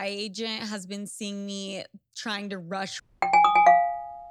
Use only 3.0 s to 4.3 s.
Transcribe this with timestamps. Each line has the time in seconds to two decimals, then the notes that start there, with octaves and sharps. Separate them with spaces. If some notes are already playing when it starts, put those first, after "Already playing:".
3.22 G5
3.33 G#5
3.44 D#6
3.55 G#5
3.66 F5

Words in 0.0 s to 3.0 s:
agent has been seeing me trying to rush